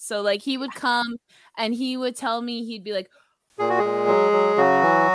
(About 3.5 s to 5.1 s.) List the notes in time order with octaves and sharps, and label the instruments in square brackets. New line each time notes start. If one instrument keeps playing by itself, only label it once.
[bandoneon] A#2 G#4
F#4
A#2 G#3 G#4
F#3
F#3
C#3 F#3 F#4
E3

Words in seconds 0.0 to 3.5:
So like he would come and he would tell me he'd be like,